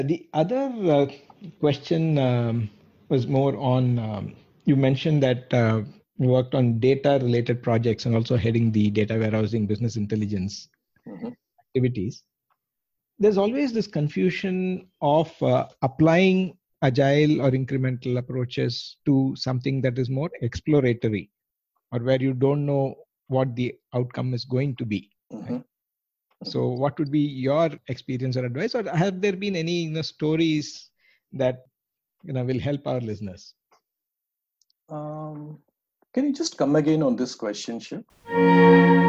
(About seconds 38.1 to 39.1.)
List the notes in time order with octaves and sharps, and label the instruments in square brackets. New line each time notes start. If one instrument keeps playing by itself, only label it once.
[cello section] F3 C#4 A#4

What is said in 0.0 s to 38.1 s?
The other uh, question um, was more on um, you mentioned that uh, worked on data related projects and also heading the data warehousing business intelligence mm-hmm. activities there's always this confusion of uh, applying agile or incremental approaches to something that is more exploratory or where you don't know what the outcome is going to be mm-hmm. so what would be your experience or advice or have there been any you know, stories that you know will help our listeners um, can you just come again on this question Shiv?